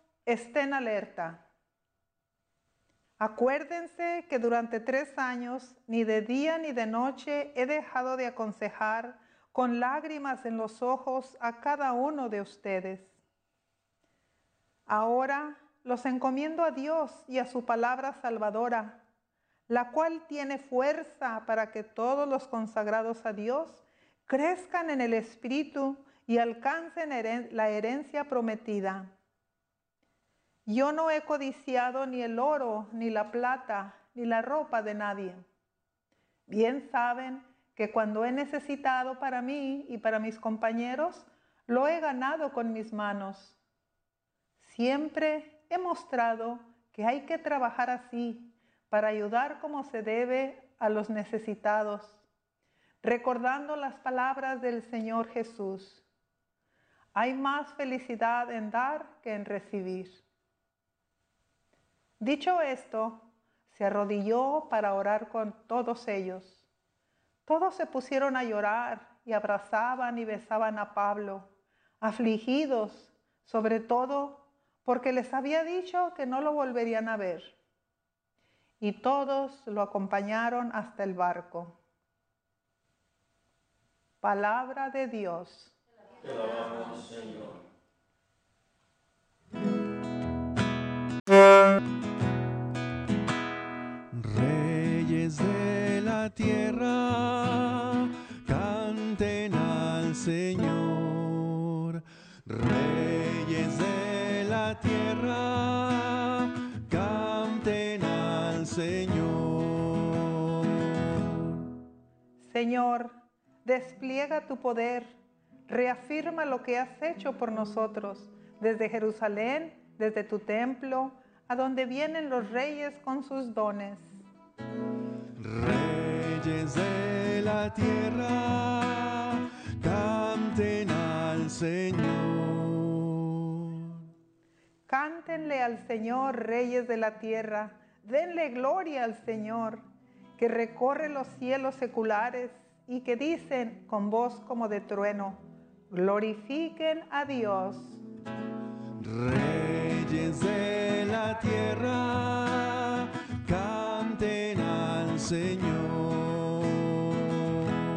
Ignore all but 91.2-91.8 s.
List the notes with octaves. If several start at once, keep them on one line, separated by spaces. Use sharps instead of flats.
G3